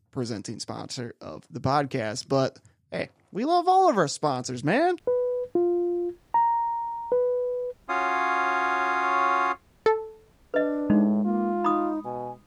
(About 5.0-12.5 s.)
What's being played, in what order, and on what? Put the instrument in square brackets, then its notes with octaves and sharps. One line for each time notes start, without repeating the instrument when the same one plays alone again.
[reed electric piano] B4
F4
A#5
B4
[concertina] C#4 F4 F#4 C#5 F5 D#6
[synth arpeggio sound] A4
[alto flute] D4 [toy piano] B4 D#5
[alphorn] A2 [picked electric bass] G#3 [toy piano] D#4
[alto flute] A#3 [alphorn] F4
[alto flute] D#4 [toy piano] B5 D#6
[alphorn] B2 [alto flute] G#5